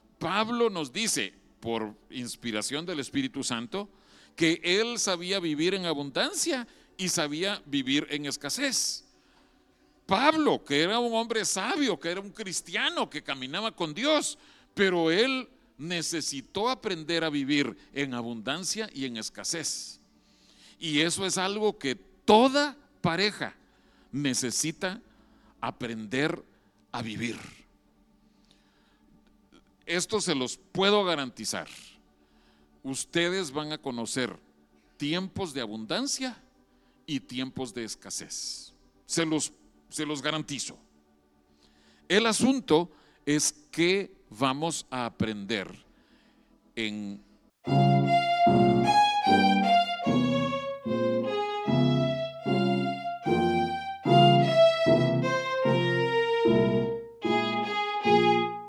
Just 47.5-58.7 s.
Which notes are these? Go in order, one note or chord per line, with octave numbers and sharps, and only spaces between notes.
C#2 C#3 G3 C#4 F5
F5
C2 A#2 G#3 C#4 F4 F5
G#5
G2 G3 A#3 G5
F5
E2 C3 E3 A#3 C#5
A#2 G#3 C4 C5
G#4
E2 C#3 F3 G#3 E5
C3 G3 C#4 F4 F5
F2 E3 A#3 F4 G5
C#3 E3 G3 A#3 F4 F5
E5
C#2 C3 E3 A#3
C5
C3 F3 C4 A#4
C2 A#2 G#3 E4
A#2 G#3 E4 G#4
G#4
A#2 F3 A#3 G#4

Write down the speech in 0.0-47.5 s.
Pablo nos dice, por inspiración del Espíritu Santo, que él sabía vivir en abundancia y sabía vivir en escasez. Pablo, que era un hombre sabio, que era un cristiano, que caminaba con Dios, pero él necesitó aprender a vivir en abundancia y en escasez. Y eso es algo que toda pareja necesita aprender a vivir. Esto se los puedo garantizar. Ustedes van a conocer tiempos de abundancia y tiempos de escasez. Se los, se los garantizo. El asunto es que vamos a aprender en